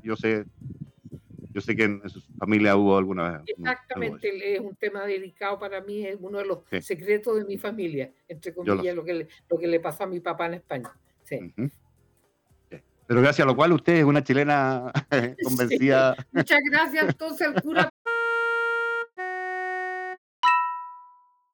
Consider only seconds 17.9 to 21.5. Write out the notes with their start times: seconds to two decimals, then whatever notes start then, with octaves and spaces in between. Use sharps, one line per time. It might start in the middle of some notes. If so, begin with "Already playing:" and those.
18.06 A#4
19.18 F#4
20.43 B5 E6 A#6 E7